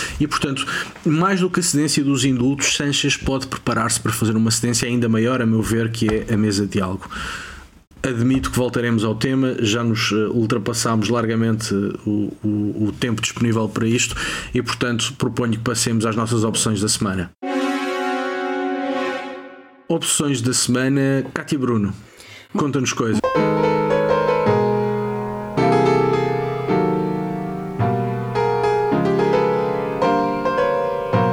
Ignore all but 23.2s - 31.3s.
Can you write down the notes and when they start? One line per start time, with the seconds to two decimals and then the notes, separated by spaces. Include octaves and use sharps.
23.24 C5
23.35 D#3 G#3 A4 B4
23.57 A#4
23.63 A4 B4
23.90 B4 C#5
24.09 A#4 C5
24.27 A4 B4
24.46 B2 G#3 G#4 A#4
25.57 C3 E3 G3 A#3 G4 A4
25.72 G#4
25.85 G4 A4
25.99 G4
26.13 G#4
26.68 D#3 F#3 A#3 G4 A4
27.79 B2 G3 A#3
28.35 G#4 A#4
28.63 G#4
28.91 C#3 F3 G#3
29.05 G4
29.18 G#4 A#4
29.33 A4 B4
30.02 D3 G3 A#3 A#4 C5
30.45 C5
30.58 B4 C#5
31.13 B2 F#3 A#3 A#4 C5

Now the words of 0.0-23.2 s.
E, portanto, mais do que a cedência dos indultos, Sanchez pode preparar-se para fazer uma cedência ainda maior, a meu ver, que é a mesa de diálogo. Admito que voltaremos ao tema, já nos eh, ultrapassámos largamente eh, o, o, o, tempo disponível para isto e, portanto, proponho que passemos às nossas opções da semana. Opções da semana, Cátia Bruno. Conta-nos coisas.